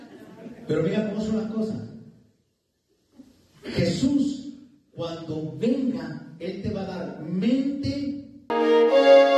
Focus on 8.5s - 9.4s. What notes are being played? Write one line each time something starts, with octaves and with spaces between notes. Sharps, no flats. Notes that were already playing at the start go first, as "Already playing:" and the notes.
Already playing: A#3 D#4 G#4
A#4
C#4 G#4 C#5 F5